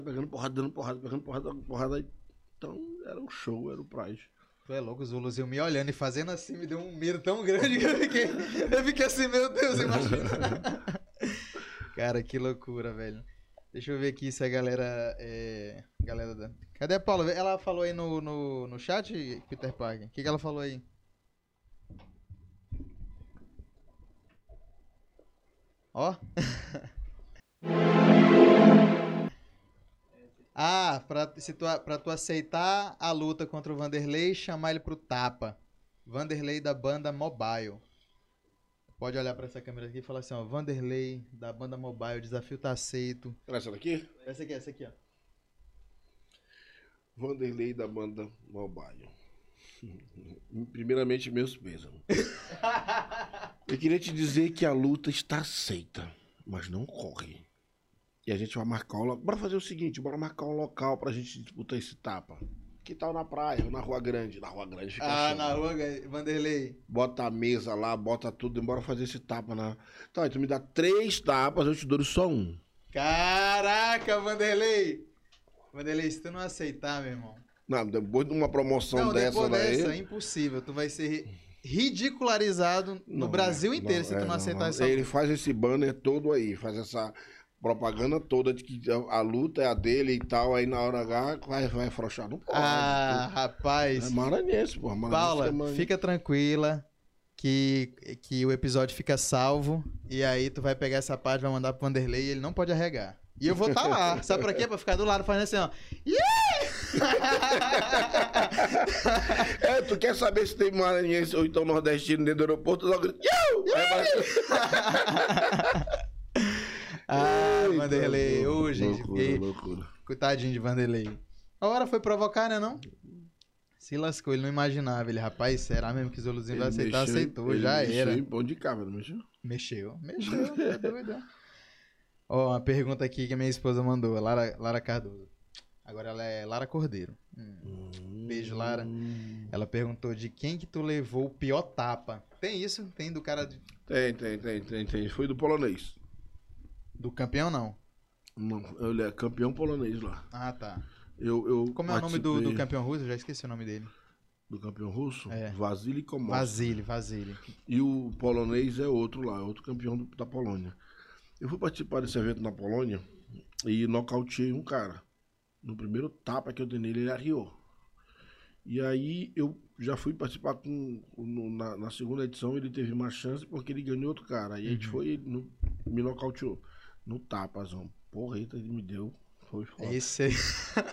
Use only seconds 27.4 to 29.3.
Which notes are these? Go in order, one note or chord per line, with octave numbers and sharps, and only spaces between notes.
E3 G#3 A3 C4 E4 F4